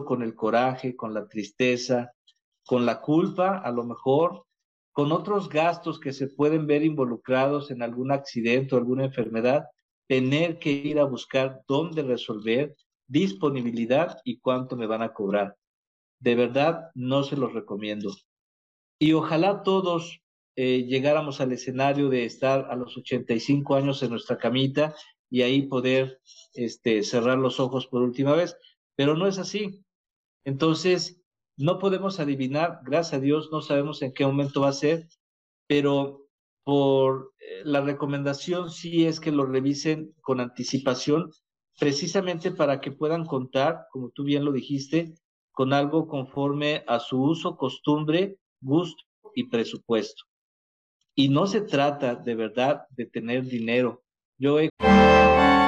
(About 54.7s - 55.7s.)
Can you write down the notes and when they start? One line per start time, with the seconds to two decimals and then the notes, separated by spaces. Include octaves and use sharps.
54.82 D#2 G3 A4 C5 G5
55.34 C#4 F#5 A5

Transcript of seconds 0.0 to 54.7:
con el coraje, con la tristeza, con la culpa, a lo mejor, con otros gastos que se pueden ver involucrados en algún accidente o alguna enfermedad, tener que ir a buscar dónde resolver, disponibilidad y cuánto me van a cobrar. De verdad, no se los recomiendo. Y ojalá todos eh, llegáramos al escenario de estar a los 85 años en nuestra camita y ahí poder este, cerrar los ojos por última vez, pero no es así. Entonces, no podemos adivinar, gracias a Dios, no sabemos en qué momento va a ser, pero por eh, la recomendación sí es que lo revisen con anticipación, precisamente para que puedan contar, como tú bien lo dijiste, con algo conforme a su uso, costumbre, gusto y presupuesto. Y no se trata de verdad de tener dinero. Yo he